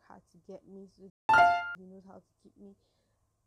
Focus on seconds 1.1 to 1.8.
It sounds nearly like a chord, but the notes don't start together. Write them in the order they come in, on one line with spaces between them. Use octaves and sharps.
A5 F6 F5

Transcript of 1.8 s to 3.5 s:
he knows how to keep me.